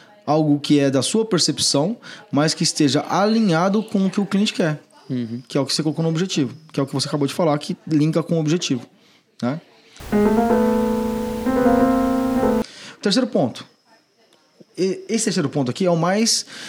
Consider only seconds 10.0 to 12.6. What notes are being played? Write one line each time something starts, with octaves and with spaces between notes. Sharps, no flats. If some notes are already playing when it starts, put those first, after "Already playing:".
G#3
A3
A#3
A3 B3
C4
B3
A#3 C4
A#3 C4
C4
A3 B3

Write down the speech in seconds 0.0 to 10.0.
algo que é da sua percepção, mas que esteja alinhado com o que o cliente quer. Que é o que você colocou no objetivo. Que é o que você acabou de falar, que linka com o objetivo. Né?